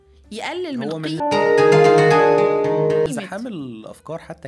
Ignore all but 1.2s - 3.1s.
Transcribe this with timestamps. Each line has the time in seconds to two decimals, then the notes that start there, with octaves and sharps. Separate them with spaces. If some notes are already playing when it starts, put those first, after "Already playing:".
Already playing: D4
1.31 G#3 A#4 A#5
1.57 D#3 G#4 G#5
1.72 F4 F5
1.84 D#3 F4 F5
1.98 F#4 F#5
2.10 D4 G#4 G#5
2.38 G#3
2.64 D#3
2.90 D#3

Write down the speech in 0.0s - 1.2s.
يقلل من هو من قيمة.